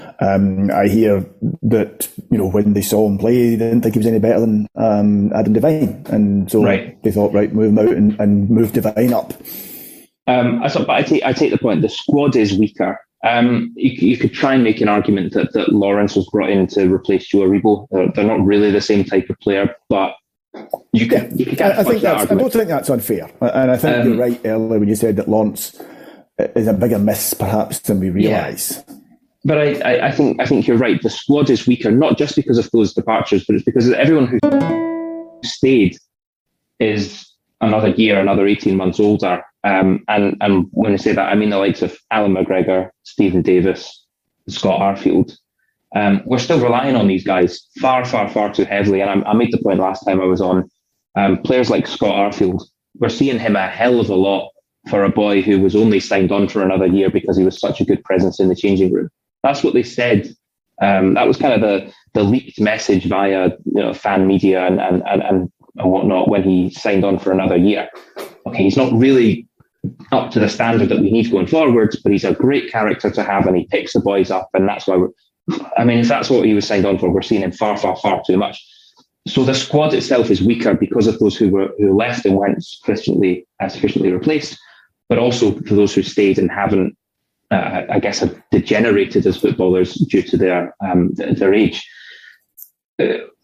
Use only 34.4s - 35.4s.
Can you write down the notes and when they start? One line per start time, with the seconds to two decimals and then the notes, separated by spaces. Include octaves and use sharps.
34.43 D4
34.52 C#4
34.60 E3
34.69 E4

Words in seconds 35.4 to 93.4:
stayed is another year, another 18 months older. Um, and, and when I say that, I mean the likes of Allan McGregor, Steven Davis, Scott Arfield. Um, we're still relying on these guys far, far, far too heavily. And I, I made the point last time I was on um, players like Scott Arfield, we're seeing him a hell of a lot for a boy who was only signed on for another year because he was such a good presence in the changing room. That's what they said. Um, that was kind of the, the leaked message via you know, fan media and, and, and, and whatnot when he signed on for another year. Okay, he's not really up to the standard that we need going forwards, but he's a great character to have and he picks the boys up. And that's why we're, I mean, if that's what he was signed on for, we're seeing him far, far, far too much. So the squad itself is weaker because of those who were who left and weren't sufficiently uh, sufficiently replaced. but also for those who stayed and haven't, uh, I guess, have degenerated as footballers due to their um, their age. Uh,